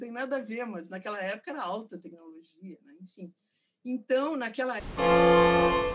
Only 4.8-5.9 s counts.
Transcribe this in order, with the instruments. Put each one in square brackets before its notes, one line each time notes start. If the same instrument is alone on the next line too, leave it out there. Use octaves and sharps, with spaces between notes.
[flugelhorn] F3 [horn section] A3 D5 C6 [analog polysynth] C#4 F4 [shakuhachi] B4